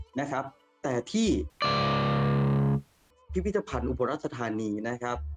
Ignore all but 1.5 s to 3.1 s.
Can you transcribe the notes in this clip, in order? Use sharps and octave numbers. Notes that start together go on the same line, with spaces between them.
C#2 D5